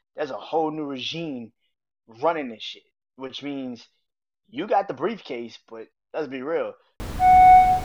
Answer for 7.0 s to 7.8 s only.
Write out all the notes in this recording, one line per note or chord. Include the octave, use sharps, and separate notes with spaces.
F#5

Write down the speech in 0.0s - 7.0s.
there's a whole new regime running this shit, which means you got the briefcase, but let's be real.